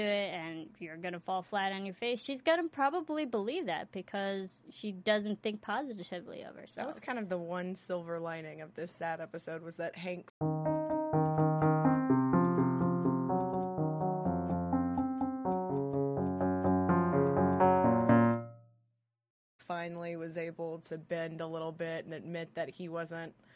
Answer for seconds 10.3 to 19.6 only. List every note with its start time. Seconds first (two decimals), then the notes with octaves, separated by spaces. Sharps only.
10.41 D#3
10.65 D#4
10.90 D#4
11.13 D#3
11.38 D#3
11.62 D#3
11.85 C4
12.10 C3
12.33 F3
12.58 C3
12.81 F3
13.05 C3
13.29 F#3
13.53 F#3
13.78 D#3
14.00 F#3
14.25 F2
14.50 F2
14.73 C4
14.98 C4
15.21 C4
15.45 F#3
15.69 C#3
15.93 C#3
16.17 F#2
16.41 F#2
16.64 F#2
16.89 F3
17.12 C#3
17.37 F#2
17.60 F#3
17.84 A#2
18.09 A#2